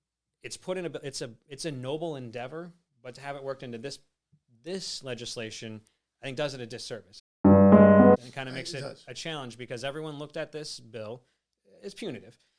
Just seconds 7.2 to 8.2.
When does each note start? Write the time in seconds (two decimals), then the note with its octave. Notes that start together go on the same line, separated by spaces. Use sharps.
7.44 G2
7.72 G#3
7.99 B3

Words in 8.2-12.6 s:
And it kind of makes it, it a challenge because everyone looked at this bill as punitive.